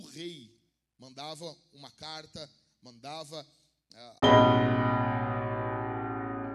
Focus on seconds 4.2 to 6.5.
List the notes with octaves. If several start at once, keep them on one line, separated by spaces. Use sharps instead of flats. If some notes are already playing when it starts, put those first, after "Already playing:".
A1 B2 G#3 D#5 B5 G7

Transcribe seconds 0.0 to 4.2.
o rei mandava uma carta, mandava ah,